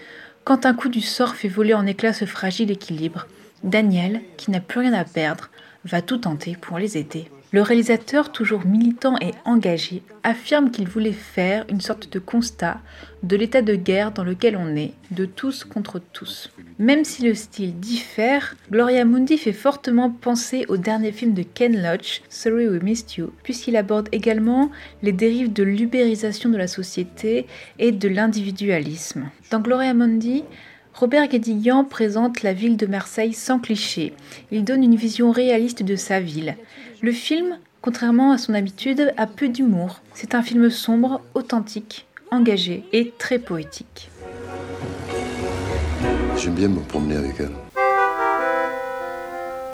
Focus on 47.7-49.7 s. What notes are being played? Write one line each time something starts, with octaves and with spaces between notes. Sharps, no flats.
G4 C5
B4
E4
A#4
C4 B4
C4
F4
C4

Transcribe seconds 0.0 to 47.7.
Quand un coup du sort fait voler en éclats ce fragile équilibre, Daniel, qui n'a plus rien à perdre, va tout tenter pour les aider. Le réalisateur, toujours militant et engagé, affirme qu'il voulait faire une sorte de constat de l'état de guerre dans lequel on est, de tous contre tous. Même si le style diffère, Gloria Mundi fait fortement penser au dernier film de Ken Loach, Sorry We Missed You, puisqu'il aborde également les dérives de l'ubérisation de la société et de l'individualisme. Dans Gloria Mundi, Robert Guédiguian présente la ville de Marseille sans cliché. Il donne une vision réaliste de sa ville. Le film, contrairement à son habitude, a peu d'humour. C'est un film sombre, authentique, engagé et très poétique. J'aime bien me promener avec elle.